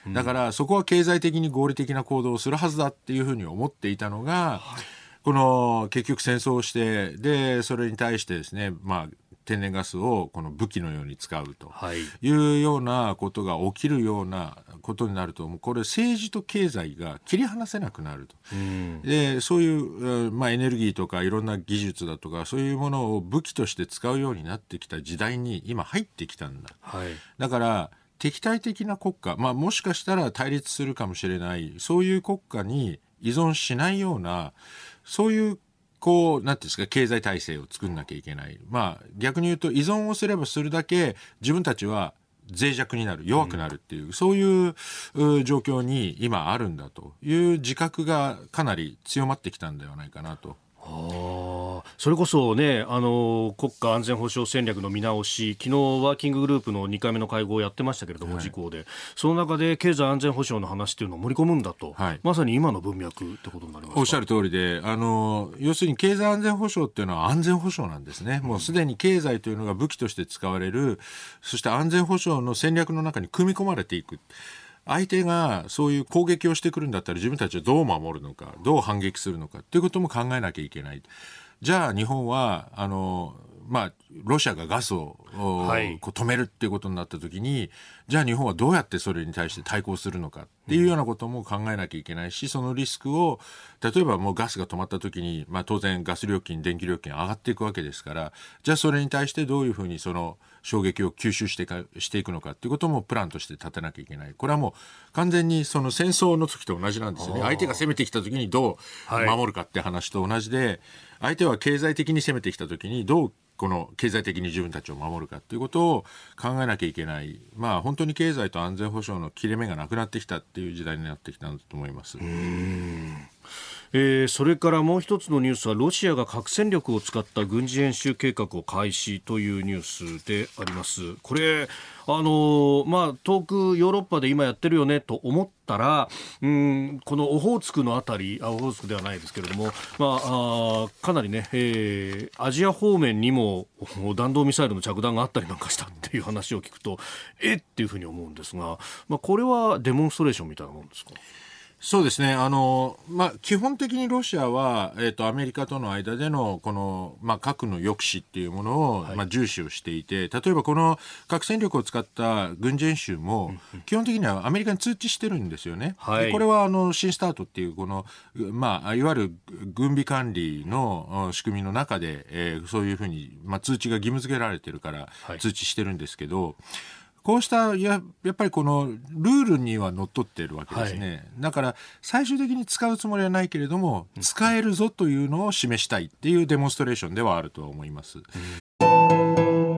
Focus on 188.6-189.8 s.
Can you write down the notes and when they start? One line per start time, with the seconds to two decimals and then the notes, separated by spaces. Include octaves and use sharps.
188.81 E3 A5
189.10 E3
189.37 E3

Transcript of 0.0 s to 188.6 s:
だからそこは経済的に合理的な行動をするはずだっていうふうに思っていたのが、はい、この結局戦争をしてでそれに対してですね、まあ、天然ガスをこの武器のように使うというようなことが起きるようなことになると、これ政治と経済が切り離せなくなると。で、そういう、まあ、エネルギーとかいろんな技術だとか、そういうものを武器として使うようになってきた時代に今入ってきたんだ。はい、だから、敵対的な国家、まあ、もしかしたら対立するかもしれない、そういう国家に依存しないような、そういうこう、なんていうんですか、経済体制を作んなきゃいけない。まあ、逆に言うと依存をすればするだけ自分たちは脆弱になる、弱くなるっていう、うん、そういう 状況に今あるんだという自覚がかなり強まってきたんではないかなとあそれこそね、あの国家安全保障戦略の見直し、昨日ワーキンググループの2回目の会合をやってましたけれども、はい、事項で、その中で経済安全保障の話っていうのを盛り込むんだと、はい、まさに今の文脈ってことになりますおっしゃる通りで、あの要するに経済安全保障っていうのは安全保障なんですね、もうすでに経済というのが武器として使われる、そして安全保障の戦略の中に組み込まれていく。相手がそういう攻撃をしてくるんだったら自分たちはどう守るのか、どう反撃するのかということも考えなきゃいけない。じゃあ日本は、あの、まあ、ロシアがガスを、はい、こう止めるっていうことになったときに、じゃあ日本はどうやってそれに対して対抗するのかっていうようなことも考えなきゃいけないし、そのリスクを、例えばもうガスが止まったときに、まあ当然ガス料金、電気料金上がっていくわけですから、じゃあそれに対してどういうふうにその衝撃を吸収してかしていくのかっていうこともプランとして立てなきゃいけない。これはもう完全にその戦争の時と同じなんですよね。相手が攻めてきた時にどう守るかって話と同じで、相手は経済的に攻めてきた時にどうこの経済的に自分たちを守るかということを考えなきゃいけない、まあ、本当に経済と安全保障の切れ目がなくなってきたっていう時代になってきたんだと思います。えー、それからもう一つのニュースはロシアが核戦力を使った軍事演習計画を開始というニュースであります。これあのー、まあ、遠くヨーロッパで今やってるよねと思ったら、うん、このオホーツクのあたり、あオホーツクではないですけれども、まあ、あかなりね、えー、アジア方面にも弾道ミサイルの着弾があったりなんかしたっていう話を聞くと、えっていうふうに思うんですが、まあ、これはデモンストレーションみたいなもんですか？そうですね。あの、まあ、基本的にロシアは、えっ、ー、と、アメリカとの間での、この、まあ、核の抑止っていうものを、はい、まあ、重視をしていて、例えばこの核戦力を使った軍事演習も、基本的にはアメリカに通知してるんですよね。はい、これは、あの、新スタートっていう、この、まあ、いわゆる軍備管理の仕組みの中で、えー、そういうふうに、まあ、通知が義務付けられてるから、通知してるんですけど、はいこうしたややっぱりこのルールにはのっとっているわけですね、はい、だから最終的に使うつもりはないけれども、使えるぞというのを示したいっていうデモンストレーションではあると思います。